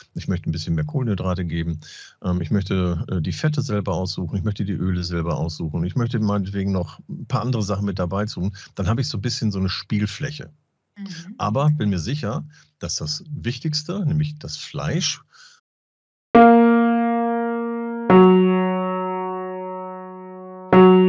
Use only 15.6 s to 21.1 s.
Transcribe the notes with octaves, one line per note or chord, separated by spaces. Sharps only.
A#3
F#3
F#3